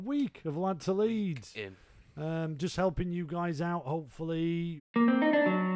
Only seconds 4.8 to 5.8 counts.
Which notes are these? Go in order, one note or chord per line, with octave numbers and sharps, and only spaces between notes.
A#3
C4
D#4
D4
F#3